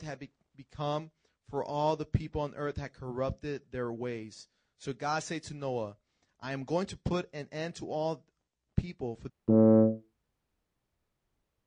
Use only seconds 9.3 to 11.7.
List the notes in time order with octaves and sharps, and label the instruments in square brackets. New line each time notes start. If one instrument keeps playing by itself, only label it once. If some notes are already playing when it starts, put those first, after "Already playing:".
[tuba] A2